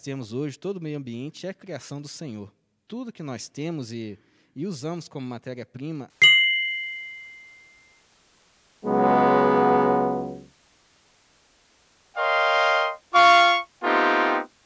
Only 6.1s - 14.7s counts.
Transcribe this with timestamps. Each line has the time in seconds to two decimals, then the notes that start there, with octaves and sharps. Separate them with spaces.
6.22 C7 F#7
8.85 C#2 F#3 G#3 B3
12.17 A#4 C#5 D#5 F5 G5 C6
13.15 F4 F5 C#6
13.84 A3 B3 C4 D#4 F4 G4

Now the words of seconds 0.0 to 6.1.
temos hoje, todo o meio ambiente é criação do Senhor. Tudo que nós temos e, e usamos como matéria-prima,